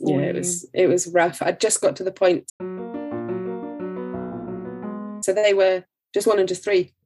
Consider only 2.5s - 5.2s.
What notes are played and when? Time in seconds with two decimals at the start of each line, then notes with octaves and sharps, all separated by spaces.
2.60 F#3
2.77 A#3
2.94 D4
3.11 A#2
3.28 F#3
3.45 A#3
3.63 D4
3.80 F#3
3.96 B3
4.13 B1
4.31 A#2
4.48 F#3
4.65 B3
4.82 G#3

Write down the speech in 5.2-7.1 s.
So they were just one and just three.